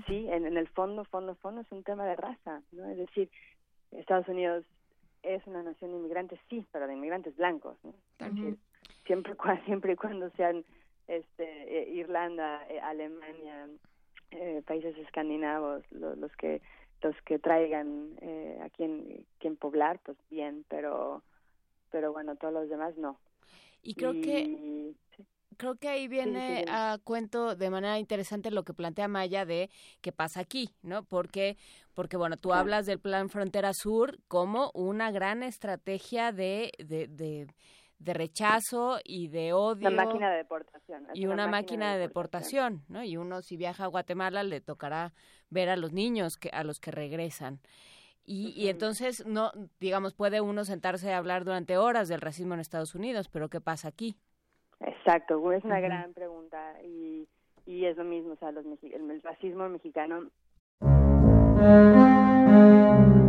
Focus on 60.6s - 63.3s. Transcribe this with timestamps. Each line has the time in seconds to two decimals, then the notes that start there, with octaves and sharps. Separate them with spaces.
60.85 C#2
61.21 A1
61.63 G#3
61.97 C4
62.47 G#3
62.91 C2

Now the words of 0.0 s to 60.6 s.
Sí, en, en, el fondo, fondo, fondo es un tema de raza, ¿no? Es decir, Estados Unidos es una nación de inmigrantes, sí, pero de inmigrantes blancos, ¿no? Uh-huh. Siempre, siempre y cuando sean este, eh, Irlanda, eh, Alemania, eh, países escandinavos, lo, los que los que traigan eh, a quien, quien poblar, pues bien, pero pero bueno, todos los demás no. Y creo y, que sí. Creo que ahí viene a cuento de manera interesante lo que plantea Maya de qué pasa aquí, ¿no? Porque, porque bueno, tú hablas del Plan Frontera Sur como una gran estrategia de, de, de, rechazo y de odio. Una máquina de deportación. Y una, máquina, de, deportación. ¿no? Y uno, si viaja a Guatemala, le tocará ver a los niños que, a los que regresan. Y, y, entonces, no, digamos, puede uno sentarse a hablar durante horas del racismo en Estados Unidos, pero ¿qué pasa aquí? Exacto, es una gran pregunta y, y es lo mismo, o sea, los, el, racismo mexicano